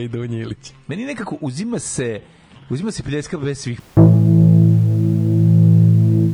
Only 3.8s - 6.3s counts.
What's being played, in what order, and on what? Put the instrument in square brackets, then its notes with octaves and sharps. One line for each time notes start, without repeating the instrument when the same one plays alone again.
[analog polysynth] A2 E3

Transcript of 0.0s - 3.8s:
i Dunje Ilić. Meni nekako uzima se uzima se pljeska bez svih